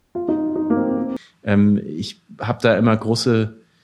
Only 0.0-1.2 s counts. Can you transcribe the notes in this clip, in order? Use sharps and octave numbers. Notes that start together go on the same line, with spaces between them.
F4
D#4
D#4
A#3
C4
C4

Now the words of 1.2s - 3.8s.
ähm, ich habe da immer große